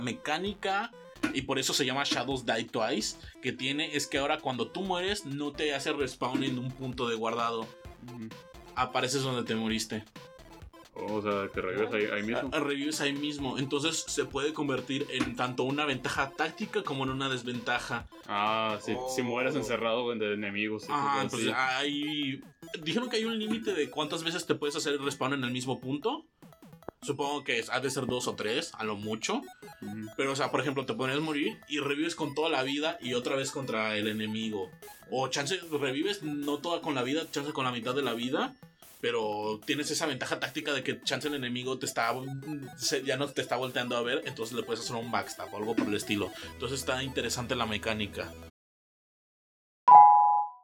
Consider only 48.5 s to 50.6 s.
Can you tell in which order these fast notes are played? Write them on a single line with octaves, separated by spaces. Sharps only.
B5 G#5 F#5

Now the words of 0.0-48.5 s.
mecánica, y por eso se llama Shadows Die Twice, que tiene es que ahora cuando tú mueres no te hace respawn en un punto de guardado. Apareces donde te moriste. O sea, que revives ahí, ahí mismo. Ah, Revives ahí mismo. Entonces se puede convertir en tanto una ventaja táctica como en una desventaja. Ah, sí, si Oh. mueres encerrado de enemigos. y Ah, pues hay. Dijeron que hay un límite de cuántas veces te puedes hacer el respawn en el mismo punto. Supongo que es- ha de ser dos o tres, a lo mucho. Pero, o sea, por ejemplo, te pones morir y revives con toda la vida y otra vez contra el enemigo. O chance, revives no toda con la vida, chance con la mitad de la vida. Pero tienes esa ventaja táctica de que chance el enemigo te está ya no te está volteando a ver, entonces le puedes hacer un backstab o algo por el estilo. Entonces está interesante la mecánica.